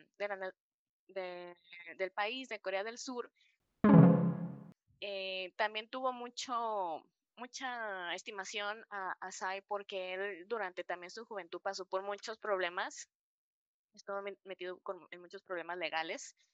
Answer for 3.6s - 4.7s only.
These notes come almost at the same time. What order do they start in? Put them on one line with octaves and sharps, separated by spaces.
G#3 C#4 E3 C#3 F3